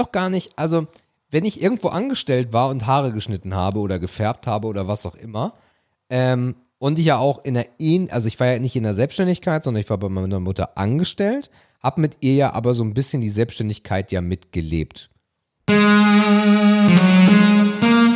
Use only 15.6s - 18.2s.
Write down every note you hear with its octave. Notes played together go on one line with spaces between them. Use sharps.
G#3
F3
F#3
G#3
A#3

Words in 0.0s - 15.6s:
auch gar nicht, also wenn ich irgendwo angestellt war und Haare geschnitten habe oder gefärbt habe oder was auch immer, ähm, und ich ja auch in der, e also ich war ja nicht in der Selbstständigkeit, sondern ich war bei meiner Mutter angestellt, habe mit ihr ja aber so ein bisschen die Selbstständigkeit ja mitgelebt.